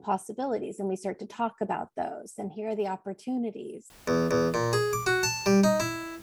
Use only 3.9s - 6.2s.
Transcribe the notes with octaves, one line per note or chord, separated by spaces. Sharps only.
E2
E2
A#2
G#4
D6
F#4
A5
G3
D#4
E4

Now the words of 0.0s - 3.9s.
possibilities, and we start to talk about those. And here are the opportunities,